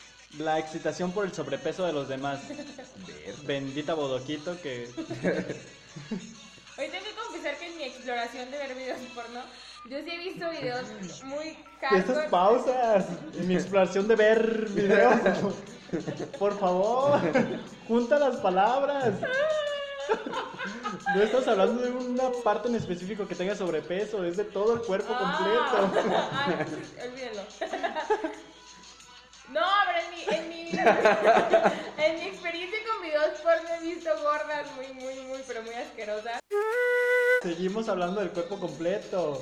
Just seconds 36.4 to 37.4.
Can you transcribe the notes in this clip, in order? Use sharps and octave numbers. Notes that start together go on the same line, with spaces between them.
G#4
A4
B4